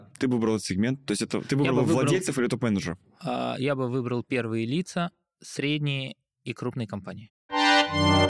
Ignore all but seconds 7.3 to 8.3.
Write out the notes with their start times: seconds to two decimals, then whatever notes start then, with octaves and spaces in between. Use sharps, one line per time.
7.52 D4 B4 G5 A5 A#5 C6
7.89 F#2 D#3 D4 C6